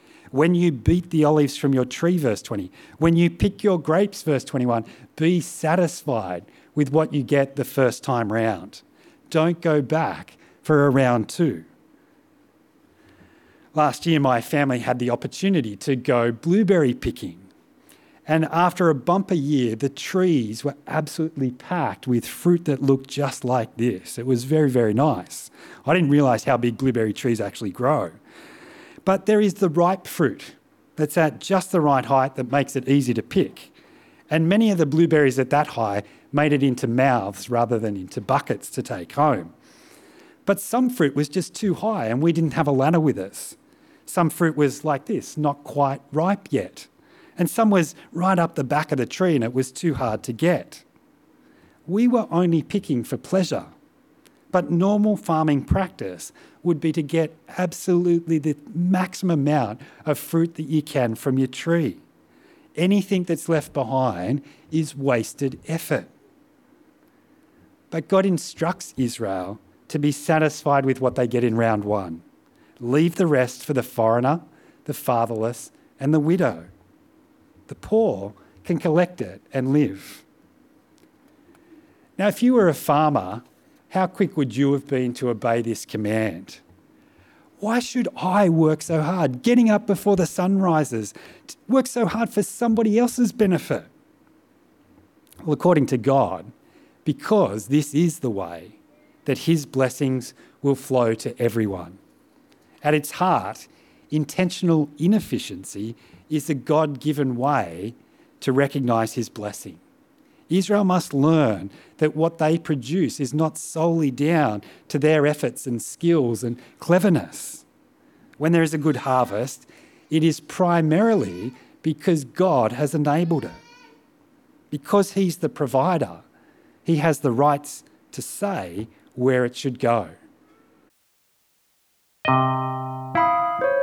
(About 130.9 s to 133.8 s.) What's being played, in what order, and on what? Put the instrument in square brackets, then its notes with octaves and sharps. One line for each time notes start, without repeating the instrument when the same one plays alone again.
[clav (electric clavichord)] C3 D#5
[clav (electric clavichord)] E4 [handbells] F5 B5 D#6
[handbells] C5 C#5